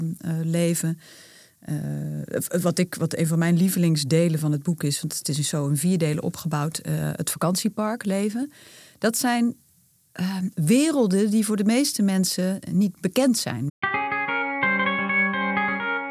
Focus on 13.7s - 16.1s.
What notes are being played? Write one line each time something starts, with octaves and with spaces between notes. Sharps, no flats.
G4
C#4 G#4
G#4
C#4 A#4
G3 C5
C5
C#5
G3
C#5
C#4 C5
G#4
C#4
A#4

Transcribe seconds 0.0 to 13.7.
leven. wat, ik, wat een van mijn lievelingsdelen van het boek is, want het is zo in vier delen opgebouwd, het vakantiepark leven. Dat zijn Ehm, werelden die voor de meeste mensen niet bekend zijn.